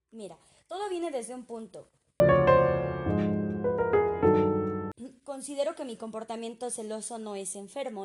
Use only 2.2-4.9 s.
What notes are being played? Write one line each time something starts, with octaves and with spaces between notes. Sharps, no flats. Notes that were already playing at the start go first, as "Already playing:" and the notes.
Already playing: D2 C#3 F3 D5
C#5
C5
G#2 F3 G#3
B4
A#4
G#4
G2 D#3 F#3 A4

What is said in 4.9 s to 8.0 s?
Considero que mi comportamiento celoso no es enfermo.